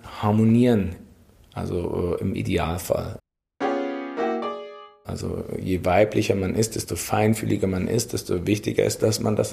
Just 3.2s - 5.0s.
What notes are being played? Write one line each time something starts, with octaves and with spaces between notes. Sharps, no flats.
B3 C#4 F4 G4 G#4 C#5
A#3 E4 F#4 G4
G#4 D5